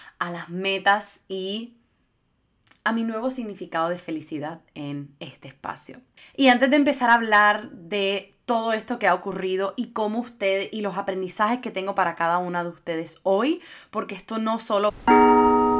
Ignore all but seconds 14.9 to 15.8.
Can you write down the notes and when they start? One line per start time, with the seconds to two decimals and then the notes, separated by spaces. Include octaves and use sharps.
15.08 B3 D#4 G#4 A#5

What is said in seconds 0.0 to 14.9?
a las metas y a mi nuevo significado de felicidad en este espacio. Y antes de empezar a hablar de todo esto que ha ocurrido y cómo usted y los aprendizajes que tengo para cada una de ustedes hoy, porque esto no solo